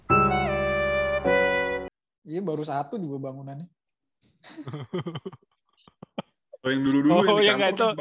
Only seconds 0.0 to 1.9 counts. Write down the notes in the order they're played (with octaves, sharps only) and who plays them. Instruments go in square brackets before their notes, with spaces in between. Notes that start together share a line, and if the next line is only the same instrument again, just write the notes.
[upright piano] C#2 C#3 G3 [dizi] E6
[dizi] F#5
D5
[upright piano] F#3 C#4 F#4 [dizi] B4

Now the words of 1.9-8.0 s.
Iya baru satu juga bangunannya. oh, yang dulu dulu Oh, yang yang kantor itu.